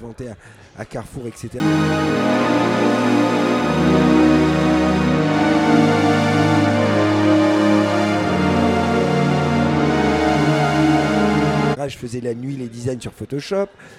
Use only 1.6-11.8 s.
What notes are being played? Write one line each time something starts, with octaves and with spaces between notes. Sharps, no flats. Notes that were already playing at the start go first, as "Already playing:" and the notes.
Already playing: F2 D#3 G#3 D#4 D#6 F#6
A#2 F3 G#3 B3 D4
D#6
D#2 D#3 F#3 B3 D#4
G#2 D#3 A#3 D4 F#5
F5
D5
G#2 F3 G#3 D#4
D5
F5
F2 D3 F#3 A#3
D#2 D3 G#3 D#4 F#5
F5
F5
D#2 D3 G#3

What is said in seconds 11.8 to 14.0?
Je faisais la nuit les designs sur Photoshop.